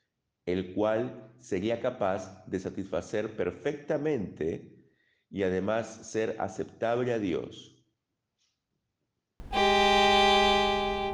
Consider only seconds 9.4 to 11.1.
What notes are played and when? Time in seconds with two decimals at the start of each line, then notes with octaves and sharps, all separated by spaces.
9.53 G#3 G4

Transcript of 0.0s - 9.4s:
el cual sería capaz de satisfacer perfectamente y además ser aceptable a Dios.